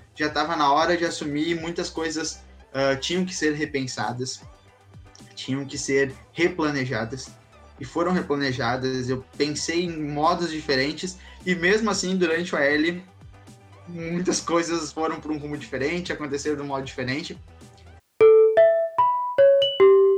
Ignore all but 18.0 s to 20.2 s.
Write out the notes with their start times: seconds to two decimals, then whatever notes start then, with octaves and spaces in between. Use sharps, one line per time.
18.21 A4
18.57 E5
18.98 B5
19.38 C#5
19.62 F#7
19.80 G4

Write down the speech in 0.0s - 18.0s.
Já estava na hora de assumir, muitas coisas uh, tinham que ser repensadas, tinham que ser replanejadas e foram replanejadas. Eu pensei em modos diferentes e mesmo assim durante o AL muitas coisas foram para um rumo diferente, aconteceram de um modo diferente.